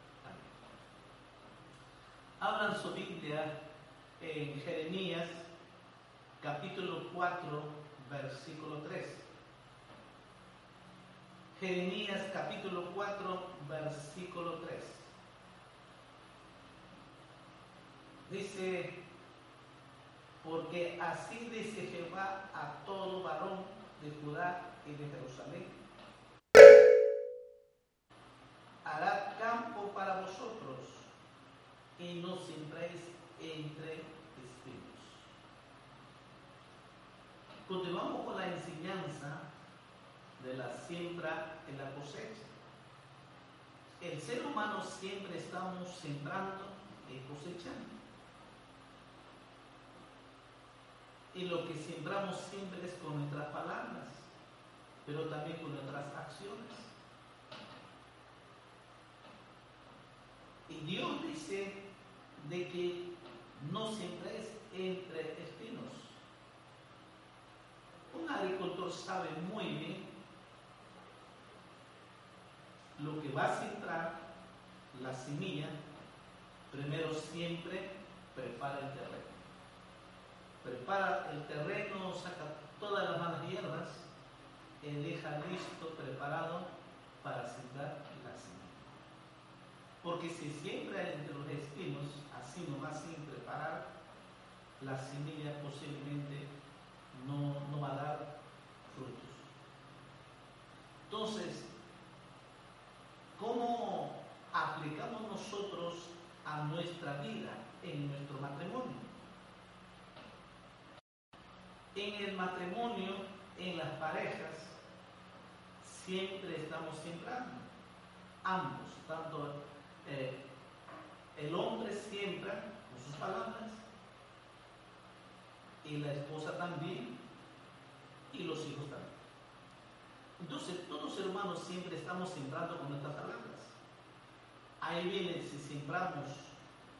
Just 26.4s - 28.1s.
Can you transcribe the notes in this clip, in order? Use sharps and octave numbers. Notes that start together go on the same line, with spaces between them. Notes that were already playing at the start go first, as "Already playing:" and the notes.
A4 B4 C#5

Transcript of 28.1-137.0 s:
hará campo para vosotros y no sembréis entre espinos. Continuamos con la enseñanza de la siembra en la cosecha. El ser humano siempre estamos sembrando y cosechando. Y lo que sembramos siempre es con nuestras palabras, pero también con nuestras acciones. Y Dios dice de que no siempre es entre espinos. Un agricultor sabe muy bien lo que va a centrar la semilla. Primero siempre prepara el terreno. Prepara el terreno, saca todas las malas hierbas y deja listo, preparado para sembrar la semilla. Porque si siempre entre los espinos, así nomás sin preparar, la semilla posiblemente no, no va a dar frutos. Entonces, ¿cómo aplicamos nosotros a nuestra vida en nuestro matrimonio? En el matrimonio, en las parejas, siempre estamos sembrando. Ambos, tanto eh, el hombre siembra con sus palabras y la esposa también y los hijos también. Entonces, todos los hermanos siempre estamos sembrando con nuestras palabras. Ahí viene si sembramos